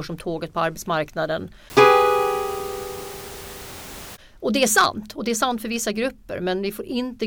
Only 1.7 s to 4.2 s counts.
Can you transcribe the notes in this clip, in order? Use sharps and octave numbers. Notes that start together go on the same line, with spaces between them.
G4 G#4 B4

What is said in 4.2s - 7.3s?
Och det är sant och det är sant för vissa grupper men vi får inte